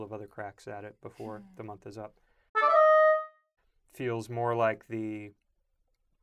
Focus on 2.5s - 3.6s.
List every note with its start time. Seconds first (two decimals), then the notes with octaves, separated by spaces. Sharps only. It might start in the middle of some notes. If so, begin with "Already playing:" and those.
2.56 A4
2.62 D5
2.69 E5
2.75 D#5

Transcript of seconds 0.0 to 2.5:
of other cracks at it before Hmm. the month is up,